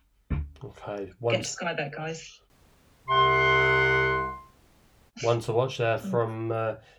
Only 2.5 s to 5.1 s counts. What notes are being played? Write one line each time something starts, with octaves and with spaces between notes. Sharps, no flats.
C2 C3 F#5 C6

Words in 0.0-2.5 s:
Okay, Get one to Sky Bet, guys.